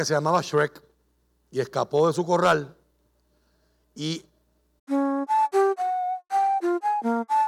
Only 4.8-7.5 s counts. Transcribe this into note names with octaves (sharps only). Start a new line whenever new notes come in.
C#4
A5
G4
F#5
G5
F4
G#5
A#3
A5